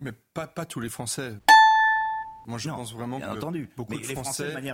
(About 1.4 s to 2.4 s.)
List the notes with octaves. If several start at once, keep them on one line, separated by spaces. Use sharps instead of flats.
A5